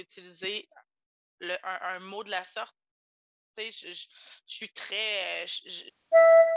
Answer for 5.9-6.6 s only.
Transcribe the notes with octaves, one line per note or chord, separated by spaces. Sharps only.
E5